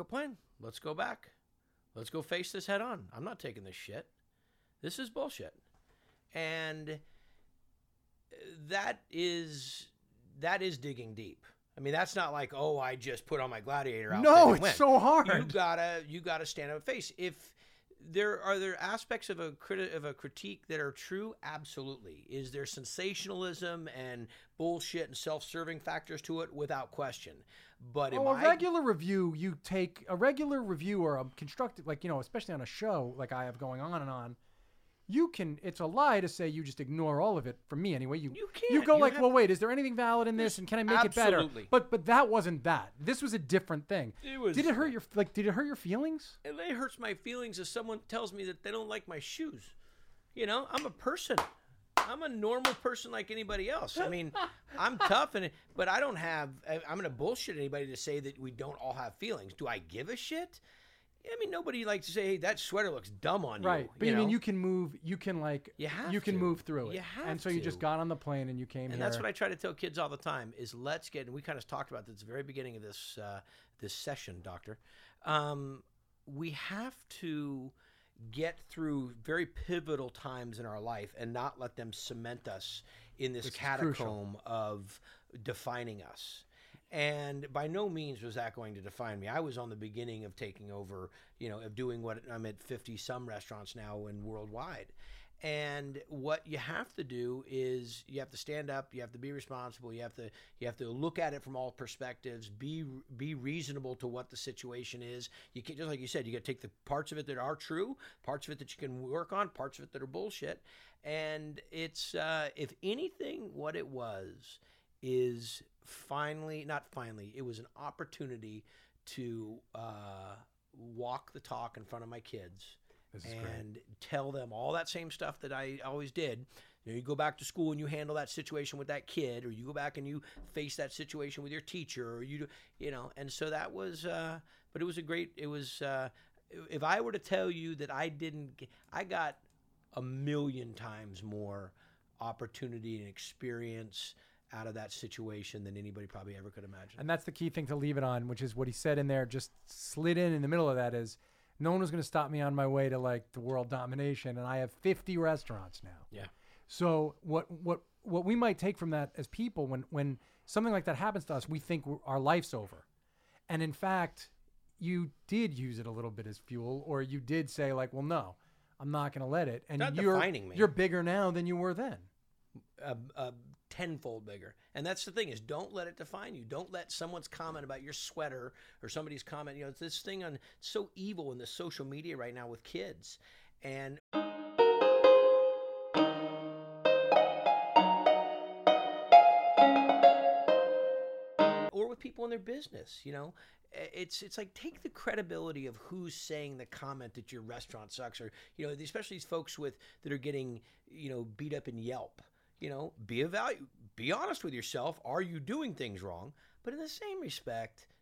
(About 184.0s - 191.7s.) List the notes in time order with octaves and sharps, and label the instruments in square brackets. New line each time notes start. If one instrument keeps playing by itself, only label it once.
[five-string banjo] G#3 D#4
F#4 A#4
G#4 C5
G#4 C5
D#3 G#3 D#4
C5 D#5
G#5
D#5 F#5
F5 G#5
F#3 A#3 D#4 F#5 A#5
D#5 F#5
D#5 F#5
F5 G#5
G#3 C#4 F5 G#5
G#5
F#5
C#5 F5
C5 D#5
D#3 G#3 D#4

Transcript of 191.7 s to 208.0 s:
or with people in their business, you know. It's it's like take the credibility of who's saying the comment that your restaurant sucks or you know, especially these folks with that are getting, you know, beat up in Yelp. You know, be a value be honest with yourself. Are you doing things wrong? But in the same respect,